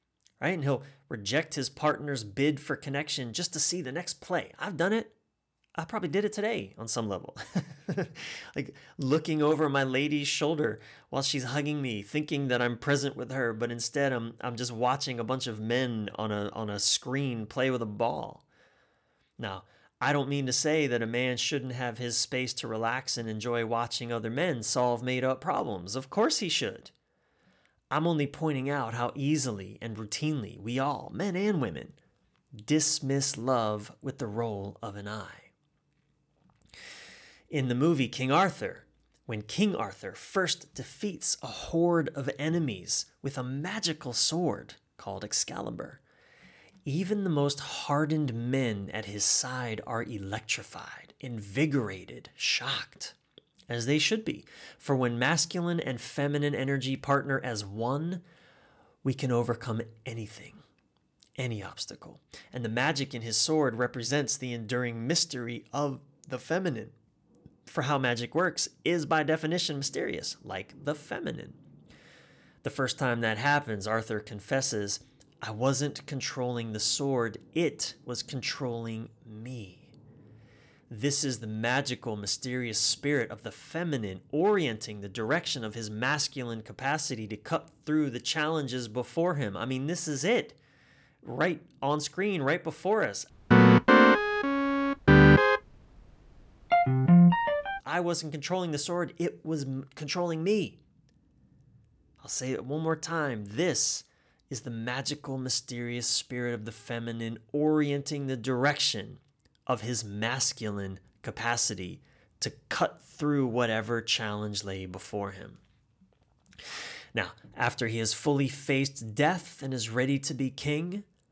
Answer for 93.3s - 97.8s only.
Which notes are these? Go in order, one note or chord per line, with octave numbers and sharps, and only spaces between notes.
A#2 F#3 A3 B3
A3 A#3 C4 D4 F#4 C5
G#4
C#4
D2 D3 G3 B3 G4
G#4 C5
F5
C3
F3
A#5
D5
G5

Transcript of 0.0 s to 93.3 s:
right? And he'll reject his partner's bid for connection just to see the next play. I've done it. I probably did it today on some level. like looking over my lady's shoulder while she's hugging me, thinking that I'm present with her, but instead I'm I'm just watching a bunch of men on a on a screen play with a ball. Now, I don't mean to say that a man shouldn't have his space to relax and enjoy watching other men solve made up problems. Of course he should. I'm only pointing out how easily and routinely we all, men and women, dismiss love with the roll of an eye in the movie King Arthur, when King Arthur first defeats a horde of enemies with a magical sword called Excalibur. Even the most hardened men at his side are electrified, invigorated, shocked, as they should be. For when masculine and feminine energy partner as one, we can overcome anything, any obstacle. And the magic in his sword represents the enduring mystery of the feminine for how magic works is by definition mysterious, like the feminine. The first time that happens, Arthur confesses, I wasn't controlling the sword, it was controlling me. This is the magical, mysterious spirit of the feminine orienting the direction of his masculine capacity to cut through the challenges before him. I mean, this is it. Right on screen, right before us.